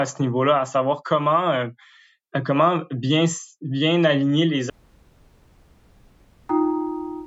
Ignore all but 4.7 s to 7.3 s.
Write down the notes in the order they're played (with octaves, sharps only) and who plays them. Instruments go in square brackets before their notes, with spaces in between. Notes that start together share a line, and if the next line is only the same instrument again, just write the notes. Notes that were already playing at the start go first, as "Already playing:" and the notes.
[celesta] D#4 F4 G5 A#5 D#6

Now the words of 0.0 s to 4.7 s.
à ce niveau-là, à savoir comment comment bien bien aligner les